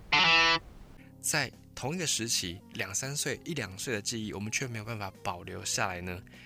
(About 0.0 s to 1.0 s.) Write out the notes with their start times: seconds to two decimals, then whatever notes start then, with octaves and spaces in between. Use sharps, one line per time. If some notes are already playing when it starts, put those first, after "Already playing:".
0.13 D3
0.19 F#3
0.25 E3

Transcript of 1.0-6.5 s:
在同一个时期，两三岁、一两岁的记忆，我们却没有办法保留下来呢？